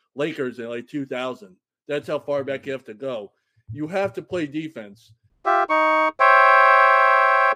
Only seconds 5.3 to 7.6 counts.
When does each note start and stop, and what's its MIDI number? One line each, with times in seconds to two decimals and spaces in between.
5.46 5.64 65
5.46 5.64 67
5.46 5.64 76
5.70 6.08 63
5.70 6.08 85
6.20 7.52 72
6.20 7.52 73
6.20 7.52 76
6.20 7.52 79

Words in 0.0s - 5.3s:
Lakers in like 2000. That's how far back you have to go. You have to play defense